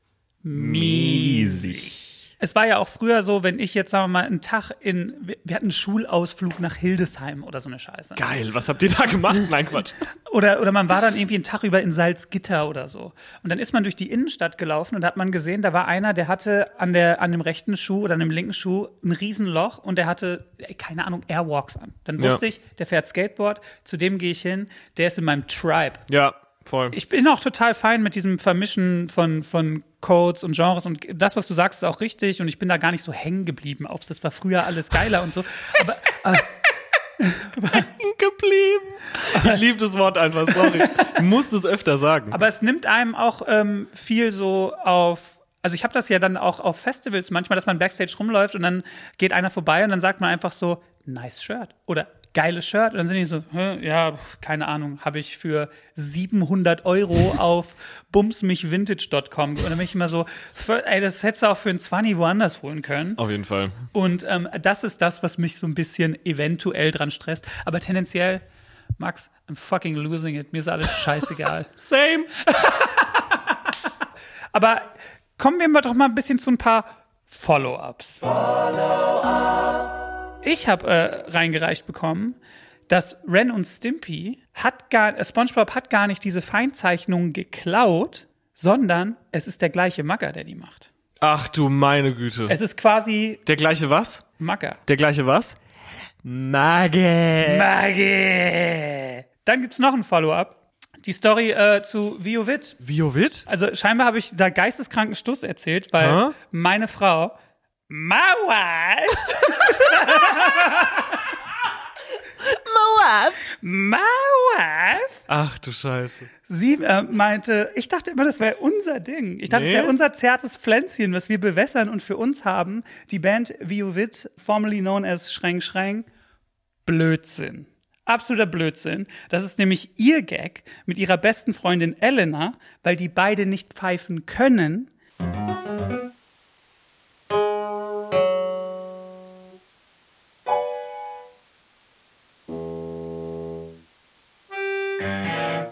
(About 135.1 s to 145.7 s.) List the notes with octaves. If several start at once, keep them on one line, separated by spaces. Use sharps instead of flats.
F2
G#2
F#4
G#3
G2
B3
G#3
F#3
B4 D5 F#5 G#5
E2
G4
G2
A#2 E3 C#4